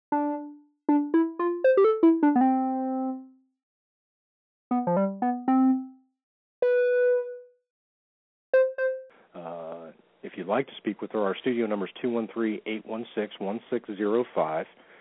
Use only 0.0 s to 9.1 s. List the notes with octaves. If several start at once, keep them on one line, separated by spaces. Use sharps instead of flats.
D4
D4
E4
F4
C5
G4
A4
E4
D4
B3
C4
B3
F3
G3
B3
C4
B4
C5
C5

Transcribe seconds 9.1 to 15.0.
Uh, if you'd like to speak with her, our studio number is two one three eight one six one six zero five,